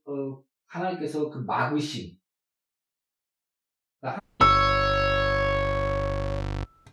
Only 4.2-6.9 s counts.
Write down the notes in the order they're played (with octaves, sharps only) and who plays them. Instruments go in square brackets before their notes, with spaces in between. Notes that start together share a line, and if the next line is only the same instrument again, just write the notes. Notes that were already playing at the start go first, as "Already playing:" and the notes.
[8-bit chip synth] G1 [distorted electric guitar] C#5 [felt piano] E6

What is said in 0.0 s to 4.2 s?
어, 하나님께서 그 막으심, 그러니까